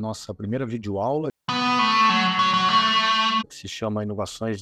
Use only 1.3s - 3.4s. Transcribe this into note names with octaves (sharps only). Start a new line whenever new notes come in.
B3
A3
F#3
F#3
F#3
A3